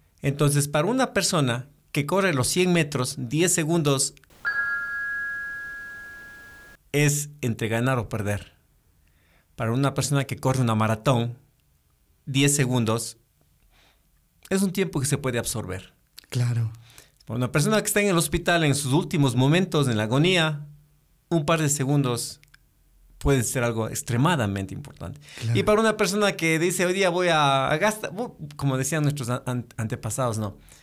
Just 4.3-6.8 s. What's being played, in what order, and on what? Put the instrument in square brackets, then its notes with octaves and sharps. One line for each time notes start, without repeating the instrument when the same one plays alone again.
[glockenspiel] F6 G#6